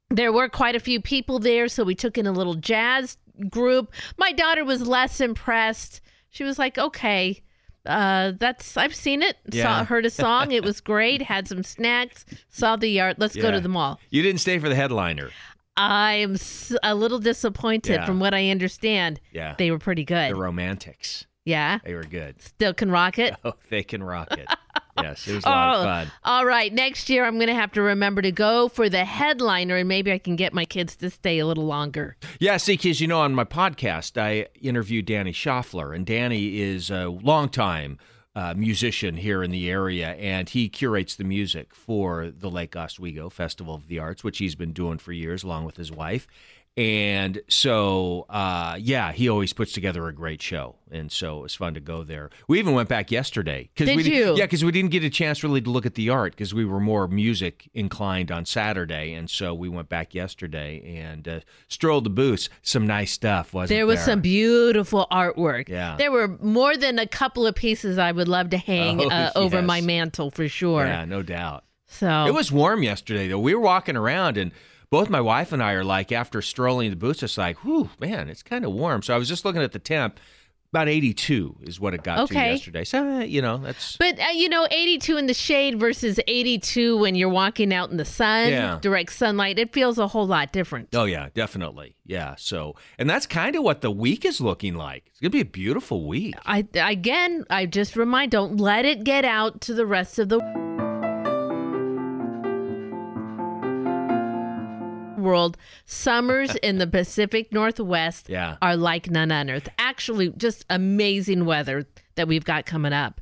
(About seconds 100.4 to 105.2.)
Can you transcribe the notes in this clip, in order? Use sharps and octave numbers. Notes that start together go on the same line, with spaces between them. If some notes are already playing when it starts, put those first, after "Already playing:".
Already playing: A2 E5
E3
A2 D5
E3 E5
C3 D5
E3
C3 G4
F3 G4
A#2 F4
F3 G4
A2
F3
A2
F3
C3 G4
F3 F4
A#2 F4
F3
A2
F3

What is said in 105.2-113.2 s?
world. Summers in the Pacific Northwest Yeah. are like none on earth. Actually, just amazing weather that we've got coming up.